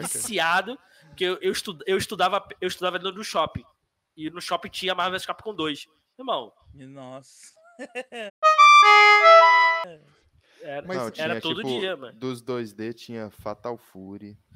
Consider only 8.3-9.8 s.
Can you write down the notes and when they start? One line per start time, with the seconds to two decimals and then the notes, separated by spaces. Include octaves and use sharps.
8.44 D#5
8.58 D6
8.84 G#4
9.23 E5
9.41 B5